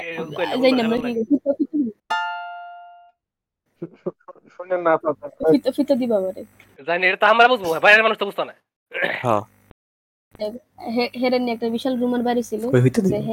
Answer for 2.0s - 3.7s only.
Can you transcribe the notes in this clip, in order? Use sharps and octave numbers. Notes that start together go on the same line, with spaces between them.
F5 A5 D#6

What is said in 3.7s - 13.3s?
শুনেন না আপনার ফিতা ফিতা দিবা আমারে জানি এটা তো আমরা বুঝব বাইরের মানুষ তো বুঝতো না হে- হেরেন একটা বিশাল রুমার বাড়ি ছিল।